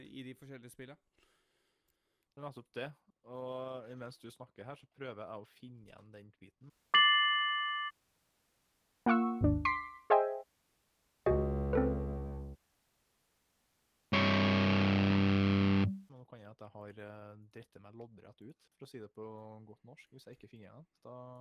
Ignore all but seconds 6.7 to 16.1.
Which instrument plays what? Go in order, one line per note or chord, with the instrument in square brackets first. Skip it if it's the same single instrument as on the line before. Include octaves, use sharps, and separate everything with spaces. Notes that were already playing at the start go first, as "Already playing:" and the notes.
[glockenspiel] D6 A6 C7 F#7
[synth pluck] A#3 F4 F#5 C#6 E6
G#1 D#2 D4
C6 D6 B6 C7
G#4 C5 D#5 E5 G5 G#5
[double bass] C#2 [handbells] F#4 G#4 D#5
[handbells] C4 A4 B4
[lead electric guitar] G2 C#5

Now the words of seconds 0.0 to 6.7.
i de forskjellige spillene. Det er nettopp det. Og mens du snakker her, så prøver jeg å finne igjen den tweeten.